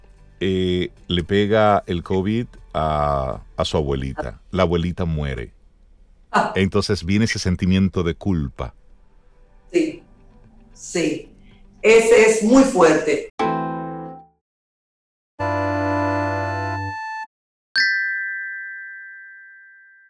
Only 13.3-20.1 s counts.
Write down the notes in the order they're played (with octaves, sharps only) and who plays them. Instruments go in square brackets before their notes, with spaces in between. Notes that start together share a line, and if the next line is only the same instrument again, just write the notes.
[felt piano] D2 E3 [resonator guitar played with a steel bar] C4 F#4 B4 [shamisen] E4 A4 [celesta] G5
[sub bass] G2 [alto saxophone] D4 [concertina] E4 F4 B4 [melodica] A5
[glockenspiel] G6 A6 B6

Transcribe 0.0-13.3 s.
eh, le pega el COVID a, su abuelita. La abuelita muere. Ah. Entonces viene ese sentimiento de culpa. Sí, sí. Ese es muy fuerte.